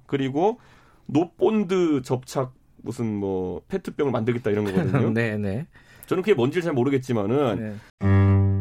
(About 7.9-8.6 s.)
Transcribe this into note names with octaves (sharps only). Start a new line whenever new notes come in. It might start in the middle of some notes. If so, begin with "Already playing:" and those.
G2